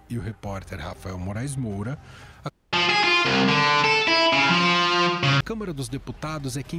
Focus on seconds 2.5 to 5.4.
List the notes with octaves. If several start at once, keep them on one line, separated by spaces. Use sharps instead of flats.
F3
G#4
F4
C2
D3
A4
E4
C#3
F3
C#3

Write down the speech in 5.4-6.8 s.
Câmara dos Deputados é quem